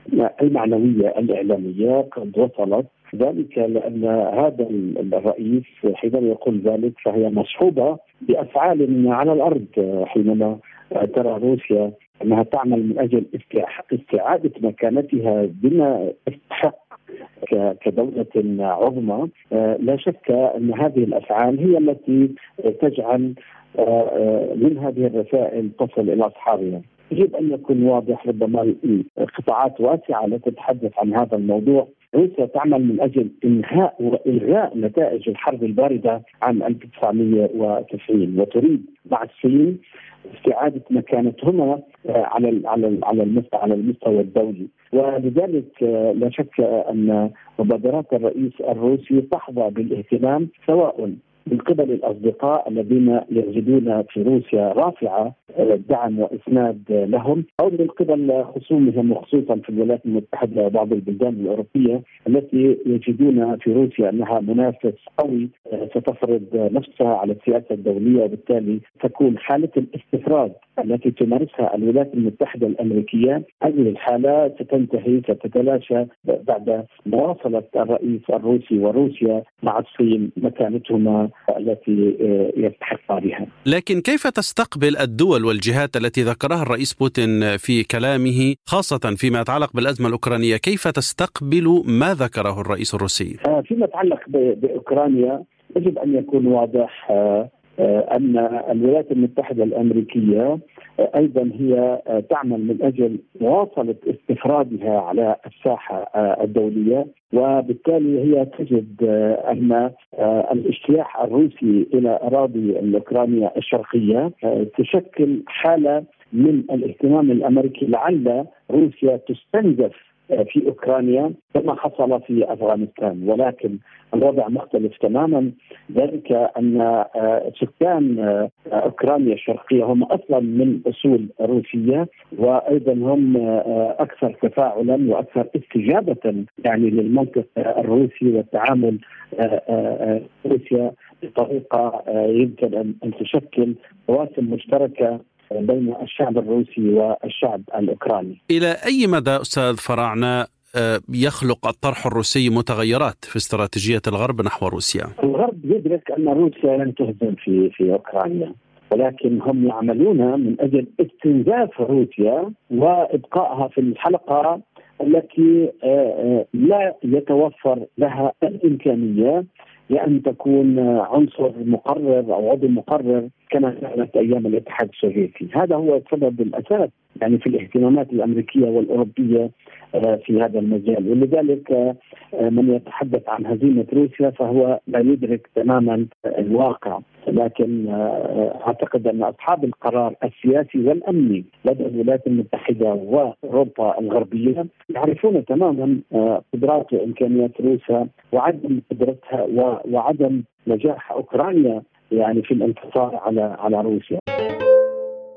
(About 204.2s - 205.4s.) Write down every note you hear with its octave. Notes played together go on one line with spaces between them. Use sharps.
C#4
A3
D#4
C5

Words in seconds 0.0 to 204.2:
المعنوية الإعلامية قد وصلت ذلك لأن هذا الرئيس حينما يقول ذلك فهي مصحوبة بأفعال على الأرض حينما ترى روسيا أنها تعمل من أجل استعادة مكانتها بما تستحق كدولة عظمى. لا شك أن هذه الأفعال هي التي تجعل من هذه الرسائل تصل إلى أصحابها. يجب أن يكون واضح ربما قطاعات واسعة لا تتحدث عن هذا الموضوع. روسيا تعمل من أجل إنهاء وإلغاء نتائج الحرب الباردة عام 1990 وتريد مع الصين استعادة مكانتهما على على على المستوى على المستوى الدولي. ولذلك لا شك أن مبادرات الرئيس الروسي تحظى بالاهتمام سواء من قبل الأصدقاء الذين يجدون في روسيا رافعة دعم وإسناد لهم أو من قبل خصومهم وخصوصا في الولايات المتحدة وبعض البلدان الأوروبية التي يجدون في روسيا أنها منافس قوي ستفرض نفسها على السياسة الدولية وبالتالي تكون حالة الاستفراد التي تمارسها الولايات المتحدة الأمريكية. هذه الحالة ستنتهي ستتلاشى بعد مواصلة الرئيس الروسي وروسيا مع الصين مكانتهما. التي يستحق بها. لكن كيف تستقبل الدول والجهات التي ذكرها الرئيس بوتين في كلامه خاصة فيما يتعلق بالأزمة الأوكرانية، كيف تستقبل ما ذكره الرئيس الروسي؟ آه، فيما يتعلق بأوكرانيا يجب أن يكون واضح آه، آه، أن الولايات المتحدة الأمريكية آه، أيضا هي آه، تعمل من أجل مواصلة استفرادها على الساحة الدولية. وبالتالي هي تجد أن الاجتياح الروسي إلى أراضي الاوكرانيا الشرقية تشكل حالة من الاهتمام الأمريكي لعل روسيا تستنزف في أوكرانيا كما حصل في أفغانستان. ولكن الوضع مختلف تماما. ذلك أن آه، سكان آه، أوكرانيا الشرقية هم أصلا من أصول روسية وأيضا هم آه، أكثر تفاعلا وأكثر استجابة يعني للمنطق الروسي والتعامل روسيا بطريقة يمكن أن تشكل رواسم مشتركة بين الشعب الروسي والشعب الأوكراني. إلى أي مدى أستاذ فراعنه آه، يخلق الطرح الروسي متغيرات في استراتيجية الغرب نحو روسيا؟ الغرب يدرك أن روسيا لن تهزم في في أوكرانيا ولكن هم يعملون من أجل استنزاف روسيا وإبقائها في الحلقة التي آه، آه، لا يتوفر لها الإمكانية لأن تكون عنصر مقرر أو عضو مقرر كما كانت أيام الاتحاد السوفيتي، هذا هو السبب الأساس يعني في الاهتمامات الأمريكية والأوروبية آه، في هذا المجال. ولذلك آه، من يتحدث عن هزيمة روسيا فهو لا يدرك تماما الواقع. لكن آه، أعتقد أن أصحاب القرار السياسي والأمني لدى الولايات المتحدة وأوروبا الغربية يعرفون تماما قدرات وإمكانيات روسيا وعدم قدرتها وعدم نجاح أوكرانيا يعني في الانتصار على على روسيا.